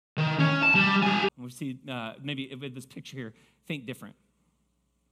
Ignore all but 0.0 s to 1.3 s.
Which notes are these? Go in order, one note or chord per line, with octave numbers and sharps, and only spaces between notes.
D#3
C#4
A5
G3
G4 G#5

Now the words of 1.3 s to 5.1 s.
We see uh, maybe with this picture here, think different